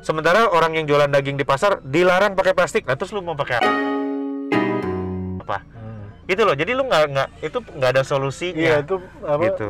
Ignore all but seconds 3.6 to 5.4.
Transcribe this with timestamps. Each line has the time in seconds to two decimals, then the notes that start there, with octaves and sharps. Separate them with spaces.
3.61 C#4 G#4 D#5 F#5
4.52 B2 G3 D#4 E4 G#4
4.82 F#2